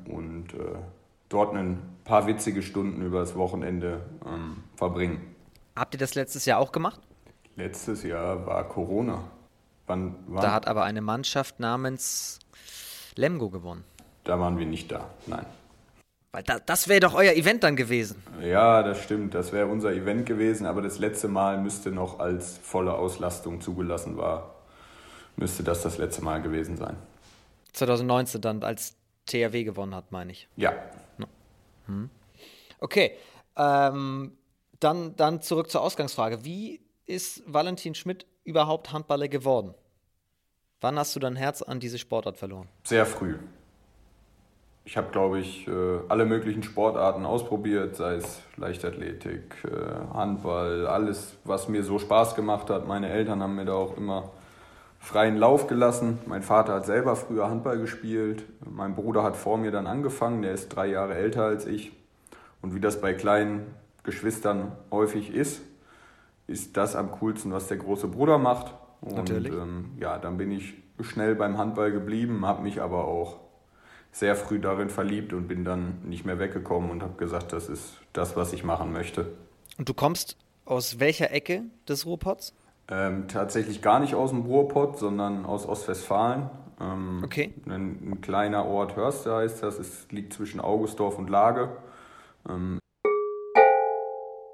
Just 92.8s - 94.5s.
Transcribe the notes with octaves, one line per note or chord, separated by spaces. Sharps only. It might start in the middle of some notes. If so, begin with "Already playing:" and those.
G#4
A4 C5 E5 F5 G5 G#5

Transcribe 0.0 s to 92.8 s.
und äh, dort ein paar witzige Stunden über das Wochenende ähm, verbringen. Habt ihr das letztes Jahr auch gemacht? Letztes Jahr war Corona. Wann, wann? Da hat aber eine Mannschaft namens Lemgo gewonnen. da waren wir nicht da, nein. Weil da, das wäre doch euer Event dann gewesen. Ja, das stimmt. Das wäre unser Event gewesen, aber das letzte Mal müsste noch als volle Auslastung zugelassen war, müsste das das letzte Mal gewesen sein. 2019 dann, als THW gewonnen hat, meine ich. Ja, Okay, ähm, dann, dann zurück zur Ausgangsfrage. Wie ist Valentin Schmidt überhaupt Handballer geworden? Wann hast du dein Herz an diese Sportart verloren? Sehr früh. Ich habe, glaube ich, äh, alle möglichen Sportarten ausprobiert, sei es Leichtathletik, äh, Handball, alles, was mir so Spaß gemacht hat. Meine Eltern haben mir da auch immer freien Lauf gelassen. Mein Vater hat selber früher Handball gespielt. Mein Bruder hat vor mir dann angefangen, der ist drei Jahre älter als ich. Und wie das bei kleinen Geschwistern häufig ist, ist das am coolsten, was der große Bruder macht. Und Natürlich. Ähm, ja, dann bin ich schnell beim Handball geblieben, habe mich aber auch sehr früh darin verliebt und bin dann nicht mehr weggekommen und habe gesagt, das ist das, was ich machen möchte. Und du kommst aus welcher Ecke des Ruhrpots? Ähm, tatsächlich gar nicht aus dem Ruhrpott, sondern aus Ostwestfalen. Ähm, okay. Ein, ein, kleiner Ort, Hörste heißt das. Es liegt zwischen Augustdorf und Lage ähm,